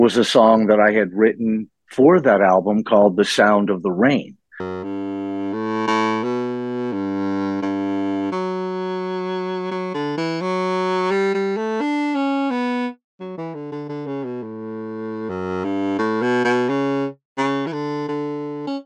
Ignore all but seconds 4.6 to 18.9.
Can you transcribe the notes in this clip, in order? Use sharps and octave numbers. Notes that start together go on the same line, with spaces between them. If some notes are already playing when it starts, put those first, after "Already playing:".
Already playing: F#2
G2
A2
A2
B2
G2
G2
F#3
F#3
D3
E3
F#3
G3
G3
A3
D4
C#4
B3
F#3
E3
D3
D3
D3
C#3
B2
A2
F#2
G2
A2
B2
B2
C#3
C#3
E3
D3
D3
C#4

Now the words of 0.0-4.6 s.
was a song that I had written for that album called The Sound of the Rain,